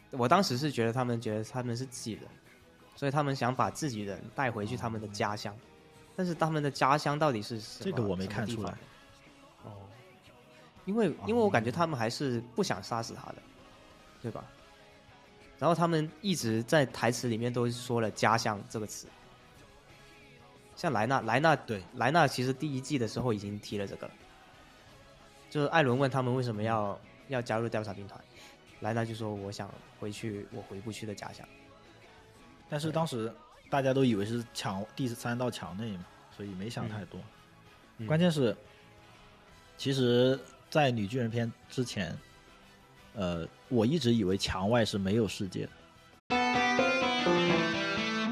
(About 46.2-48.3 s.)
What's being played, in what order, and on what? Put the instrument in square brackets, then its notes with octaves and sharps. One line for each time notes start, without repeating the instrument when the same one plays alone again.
[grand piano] B3 [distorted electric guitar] A4
[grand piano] B3 [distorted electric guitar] G4
[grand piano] C4 [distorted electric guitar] F4
[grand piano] B3 [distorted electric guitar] E4
[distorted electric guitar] D4
[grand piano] F3
[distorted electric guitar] C4
[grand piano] E3 [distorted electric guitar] G3
[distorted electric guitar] A3
G3
A3